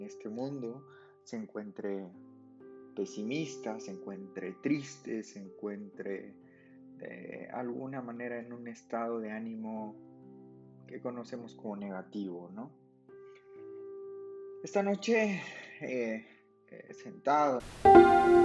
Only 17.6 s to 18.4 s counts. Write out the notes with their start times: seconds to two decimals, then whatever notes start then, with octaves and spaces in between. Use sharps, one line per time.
17.85 G4
17.95 F4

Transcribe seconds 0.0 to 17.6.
este mundo se encuentre pesimista, se encuentre triste, se encuentre de alguna manera en un estado de ánimo que conocemos como negativo, ¿no? Esta noche, eh, eh, sentado